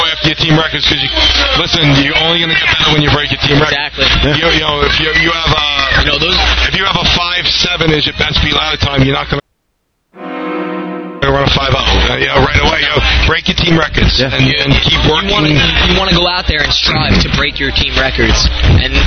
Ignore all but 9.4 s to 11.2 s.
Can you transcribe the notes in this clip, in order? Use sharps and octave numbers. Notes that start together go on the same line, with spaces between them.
F3 F#3 B3 C4 D#4 F4